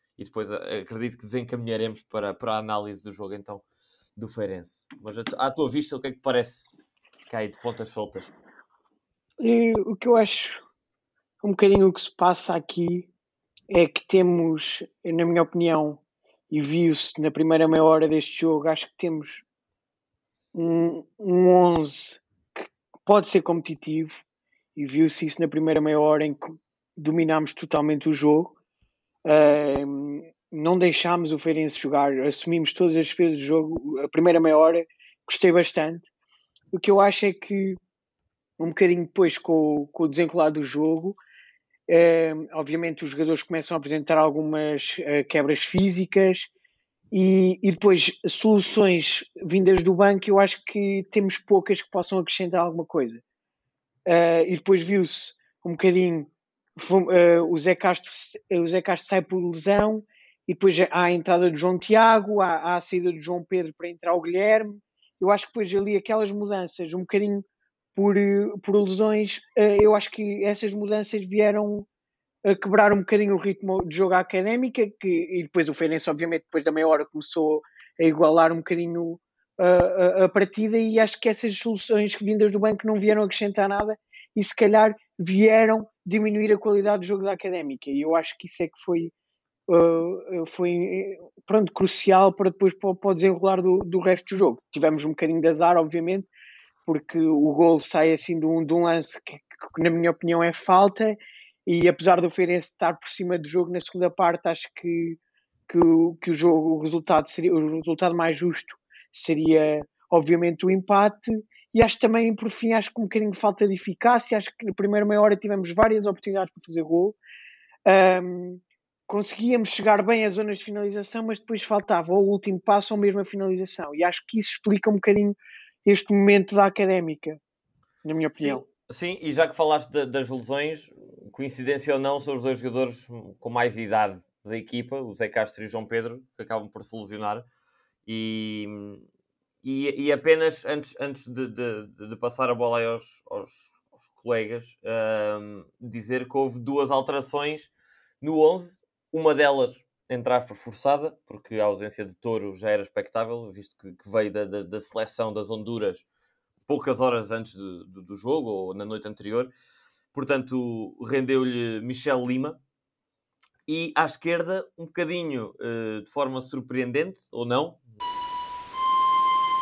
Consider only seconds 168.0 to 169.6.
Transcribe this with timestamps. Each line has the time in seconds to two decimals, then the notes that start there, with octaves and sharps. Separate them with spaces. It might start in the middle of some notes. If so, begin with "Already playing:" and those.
Already playing: B5
168.77 C6